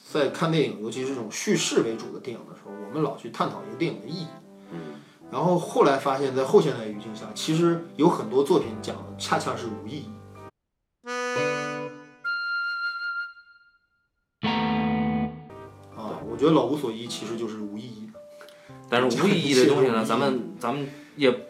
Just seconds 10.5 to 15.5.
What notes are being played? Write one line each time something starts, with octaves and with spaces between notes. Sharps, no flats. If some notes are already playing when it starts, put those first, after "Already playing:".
B3
D3 B4
F6
D#2 A3 B3 F#5 A#5